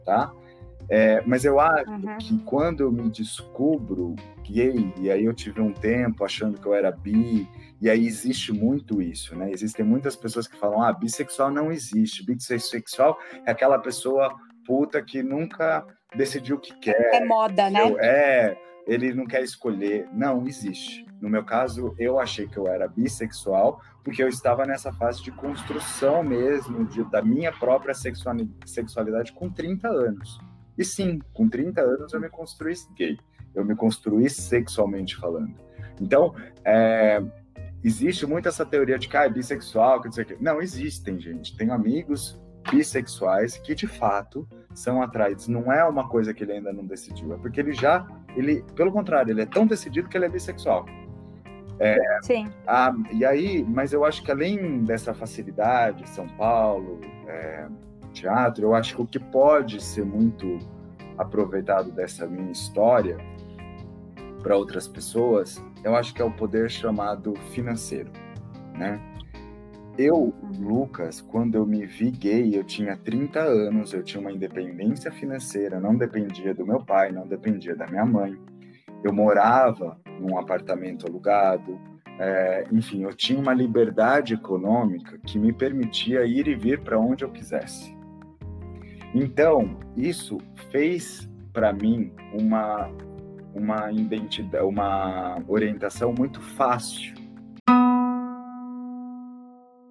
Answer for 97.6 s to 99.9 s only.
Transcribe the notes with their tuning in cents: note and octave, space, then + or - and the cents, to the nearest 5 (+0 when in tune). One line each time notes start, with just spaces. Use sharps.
B3 +0 D#6 +20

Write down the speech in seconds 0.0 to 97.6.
tá? É, mas eu acho uhum. que quando eu me descubro gay, e aí eu tive um tempo achando que eu era bi, e aí existe muito isso, né? Existem muitas pessoas que falam, ah, bissexual não existe, bissexual é aquela pessoa puta que nunca decidiu o que quer. É moda, né? É, ele não quer escolher. Não, existe. No meu caso, eu achei que eu era bissexual, porque eu estava nessa fase de construção mesmo de, da minha própria sexualidade com 30 anos. E sim, com 30 anos eu me construí gay, eu me construí sexualmente falando. Então, é, existe muito essa teoria de que ah, é bissexual, que não sei o quê. Não, existem, gente. Tenho amigos bissexuais que de fato são atraídos. Não é uma coisa que ele ainda não decidiu, é porque ele já, ele, pelo contrário, ele é tão decidido que ele é bissexual. É, Sim. A, e aí, mas eu acho que além dessa facilidade, São Paulo, é, teatro, eu acho que o que pode ser muito aproveitado dessa minha história para outras pessoas, eu acho que é o poder chamado financeiro, né? Eu, uhum. Lucas, quando eu me vi gay, eu tinha 30 anos, eu tinha uma independência financeira, não dependia do meu pai, não dependia da minha mãe. Eu morava num apartamento alugado, é, enfim, eu tinha uma liberdade econômica que me permitia ir e vir para onde eu quisesse. Então, isso fez para mim uma uma identidade, uma orientação muito fácil.